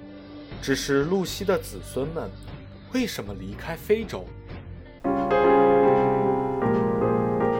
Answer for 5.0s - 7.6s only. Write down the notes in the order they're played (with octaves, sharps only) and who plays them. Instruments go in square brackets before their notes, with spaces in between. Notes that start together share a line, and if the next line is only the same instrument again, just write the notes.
[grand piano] C#3 G3 C#4 F4
G#4 C5
C#3 G3 F4 G#4
C3 G3
C3 G3
A#2 F3 G#3 G4 A#4
A#2 F3 G#3 G#4 C5
A#2 G4 A#4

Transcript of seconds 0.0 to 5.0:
只是露西的子孙们为什么离开非洲？